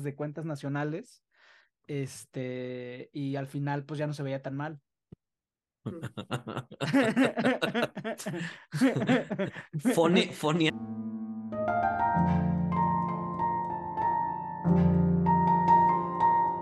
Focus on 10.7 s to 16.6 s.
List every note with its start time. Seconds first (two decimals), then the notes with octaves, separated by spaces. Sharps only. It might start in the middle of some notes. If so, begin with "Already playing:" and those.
Already playing: A2 A#3
11.52 D#5
11.68 F5
11.83 G5
11.99 A#5
12.14 F2 D3 A3
12.72 C6
12.76 A#5
13.08 C6
13.39 A#5
13.70 A5
13.97 A5
14.02 A#5
14.65 F2 D3 G3
15.26 A#5
15.47 A#5
15.68 A#5
15.89 C6
16.20 A#5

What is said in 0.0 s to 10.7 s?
de cuentas nacionales. Este, y al final, pues ya no se veía tan mal. funny, funny